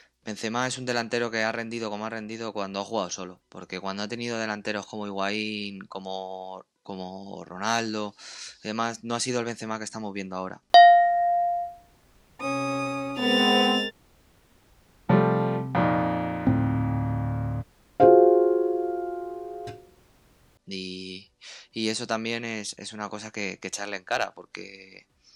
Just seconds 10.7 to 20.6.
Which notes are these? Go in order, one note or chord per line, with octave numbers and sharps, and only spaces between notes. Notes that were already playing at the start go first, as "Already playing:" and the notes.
F5
C3 C#4 D#6
G#3 B3 C4 A#4 A6 F7
C3 F3 G3 A3
F2 A#2 D#4
D2 A2 C4
F4 F#4 G#4 C5 F5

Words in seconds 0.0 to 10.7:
Benzema es un delantero que ha rendido como ha rendido cuando ha jugado solo, porque cuando ha tenido delanteros como Higuaín, como, como Ronaldo y demás, no ha sido el Benzema que estamos viendo ahora.